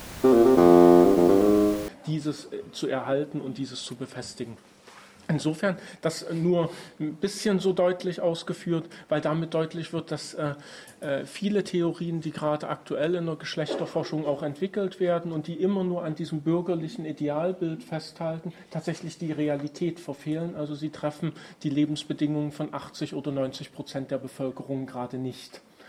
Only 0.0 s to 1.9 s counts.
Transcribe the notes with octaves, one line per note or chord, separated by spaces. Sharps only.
C3
A#2
C3
F2
G2
F2
G2
G#2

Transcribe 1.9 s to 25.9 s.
dieses äh, zu erhalten und dieses zu befestigen. Insofern das nur ein bisschen so deutlich ausgeführt, weil damit deutlich wird, dass äh, äh, viele Theorien, die gerade aktuell in der Geschlechterforschung auch entwickelt werden und die immer nur an diesem bürgerlichen Idealbild festhalten, tatsächlich die Realität verfehlen. Also sie treffen die Lebensbedingungen von 80 oder 90 Prozent der Bevölkerung gerade nicht.